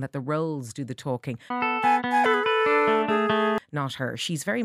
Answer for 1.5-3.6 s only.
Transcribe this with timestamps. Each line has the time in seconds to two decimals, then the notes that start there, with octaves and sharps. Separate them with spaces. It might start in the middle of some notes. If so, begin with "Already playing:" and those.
Already playing: B3
1.62 A4
1.83 B3 G#5
2.04 B3
2.12 G#5
2.25 A4 B4
2.34 G#4
2.44 A4 B4
2.66 D4
2.87 A3
3.08 A3 G#4
3.30 A3